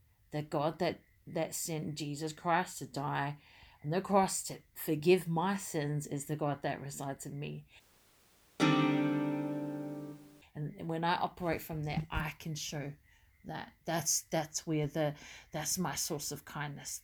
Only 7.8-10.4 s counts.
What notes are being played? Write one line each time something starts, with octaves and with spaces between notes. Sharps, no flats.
D3 D#3 G3 C4 D4